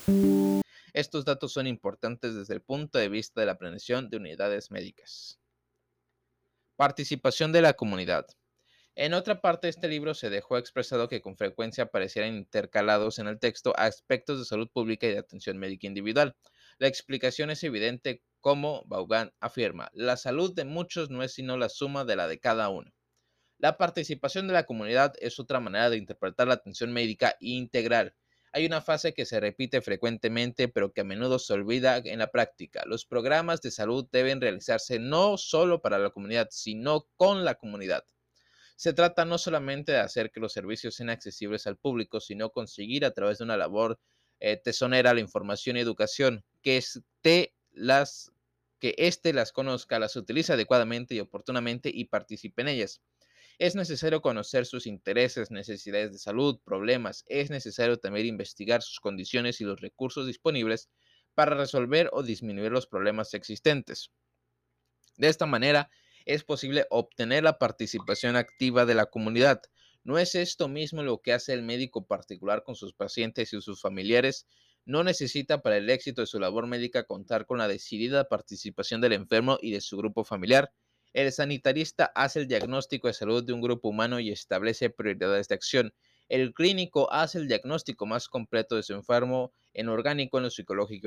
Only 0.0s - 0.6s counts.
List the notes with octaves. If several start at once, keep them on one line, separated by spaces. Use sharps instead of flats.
G3
D4